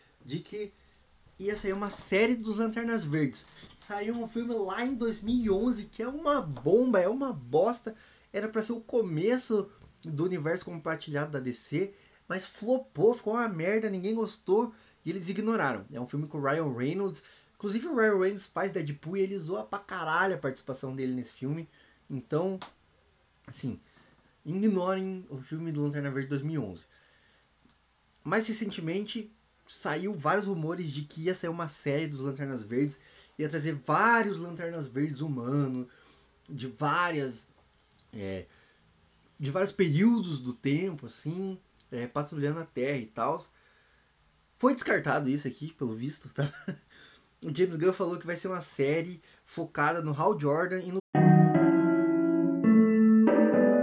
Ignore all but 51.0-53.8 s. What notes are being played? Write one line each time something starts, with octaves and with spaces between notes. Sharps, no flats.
D#3 F#3 D#4 F#4
F3 C#4 E4
A3
D#4 G4 A4 B4 C#5 D5
G#3 B3 G#4 B4 D5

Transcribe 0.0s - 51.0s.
de que ia sair uma série dos Lanternas Verdes. Saiu um filme lá em 2011 que é uma bomba, é uma bosta. Era para ser o começo do universo compartilhado da DC, mas flopou, ficou uma merda, ninguém gostou e eles ignoraram. É um filme com o Ryan Reynolds. Inclusive o Ryan Reynolds faz Deadpool e ele zoa pra caralho a participação dele nesse filme. Então, assim, ignorem o filme do Lanterna Verde 2011. Mais recentemente, saiu vários rumores de que ia sair uma série dos Lanternas Verdes, ia trazer vários Lanternas Verdes humanos, de várias. É, de vários períodos do tempo, assim, é, patrulhando a Terra e tal. Foi descartado isso aqui, pelo visto, tá? O James Gunn falou que vai ser uma série focada no Hal Jordan e no,